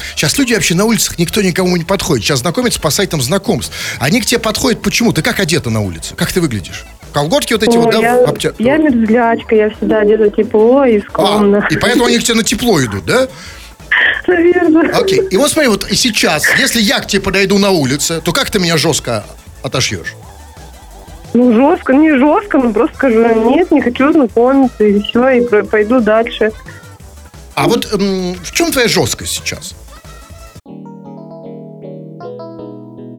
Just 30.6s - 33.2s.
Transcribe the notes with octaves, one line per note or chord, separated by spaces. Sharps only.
D#3 G3 A#3 C#4
A#4
D#3 G3 A#3 C#4 G#4
E4
E4
D#3 G3 A#3 C#4
D#3 G3 A#3 C#4
B2 G#3 B3 F4
E4
B2 G#3 B3 D#4
B2 G#3 B3